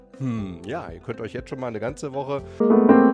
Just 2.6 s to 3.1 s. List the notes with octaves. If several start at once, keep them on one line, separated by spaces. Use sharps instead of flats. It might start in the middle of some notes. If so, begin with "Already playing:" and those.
Already playing: G#3 A#3
A3 B3
A#3 C4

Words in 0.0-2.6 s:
Hm, ja, ihr könnt euch jetzt schon mal eine ganze Woche